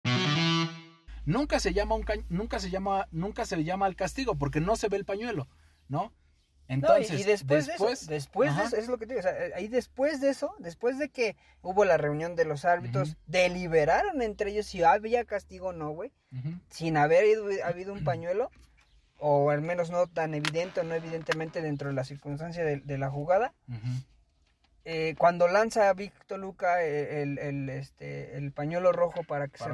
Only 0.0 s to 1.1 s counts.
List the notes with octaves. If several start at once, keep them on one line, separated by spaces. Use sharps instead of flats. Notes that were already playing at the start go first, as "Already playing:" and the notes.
B2
F#3
D3
E3